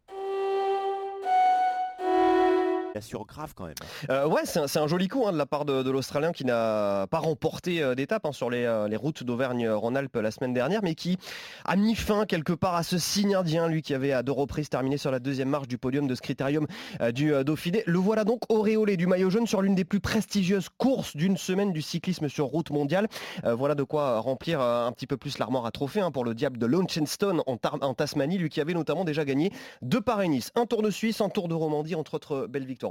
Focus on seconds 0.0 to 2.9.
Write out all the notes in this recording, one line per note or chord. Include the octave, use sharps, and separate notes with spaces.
G4
F#5
E4 F#4